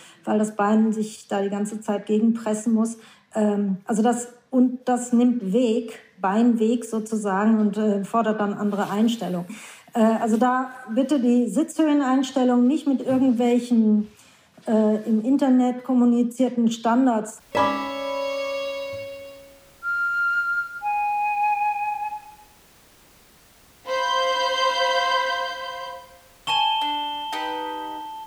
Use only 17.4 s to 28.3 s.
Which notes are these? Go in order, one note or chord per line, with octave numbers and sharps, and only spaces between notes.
C#4 C#5 D5 E5 B5 D6
F6
G#5
C5 F5 B5 C6 G6
G#5 A5 C#6 E7 G7
D4
D#4 G4 B4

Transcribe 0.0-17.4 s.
weil das Bein sich da die ganze Zeit gegenpressen muss. Ähm, also das und das nimmt Weg, Beinweg sozusagen und äh, fordert dann andere Einstellungen. Äh, also da bitte die Sitzhöheneinstellung nicht mit irgendwelchen äh, im Internet kommunizierten Standards.